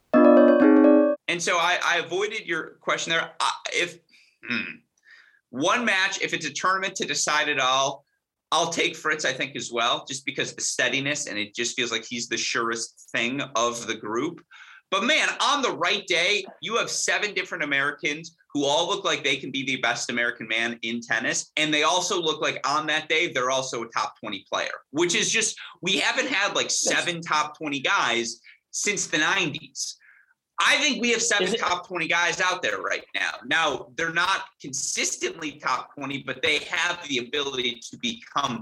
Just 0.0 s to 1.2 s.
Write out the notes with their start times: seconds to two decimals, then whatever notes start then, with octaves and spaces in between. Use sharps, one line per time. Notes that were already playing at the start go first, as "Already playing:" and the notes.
0.14 B3 D4 F4 D#5
0.25 D5
0.37 C#5
0.48 C#5
0.60 C4 D#4 G#4 C#5
0.77 C#5
0.84 D5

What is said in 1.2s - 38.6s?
And so I, I avoided your question there. if hmm, one match, if it's a tournament to decide it all, I'll take Fritz, I think, as well, just because the steadiness and it just feels like he's the surest thing of the group. But man, on the right day, you have seven different Americans who all look like they can be the best American man in tennis. And they also look like on that day, they're also a top 20 player, which is just, we haven't had like seven top 20 guys since the 90s. I think we have seven it, top 20 guys out there right now. Now, they're not consistently top 20, but they have the ability to become